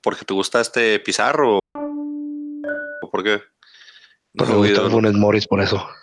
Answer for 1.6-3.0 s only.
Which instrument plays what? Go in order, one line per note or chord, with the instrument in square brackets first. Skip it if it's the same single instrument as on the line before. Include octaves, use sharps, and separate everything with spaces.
[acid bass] D4
[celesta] D5 F#6